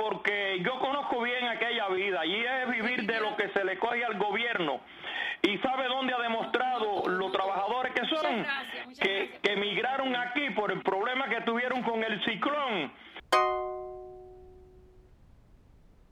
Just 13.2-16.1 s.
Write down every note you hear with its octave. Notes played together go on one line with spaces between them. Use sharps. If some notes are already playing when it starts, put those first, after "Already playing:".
F#4 D#5 C6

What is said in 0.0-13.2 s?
Porque yo conozco bien aquella vida, y es vivir de lo que se le coge al gobierno. ¿Y sabe dónde ha demostrado los trabajadores que son? que, que emigraron aquí por el problema que tuvieron con el ciclón